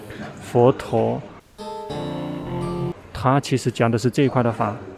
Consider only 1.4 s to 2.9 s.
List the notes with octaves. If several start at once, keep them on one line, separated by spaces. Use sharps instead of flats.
G#3 A3
F2 D3 A3 C#4
F1 F3
C#2 D6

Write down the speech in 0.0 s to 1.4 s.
佛陀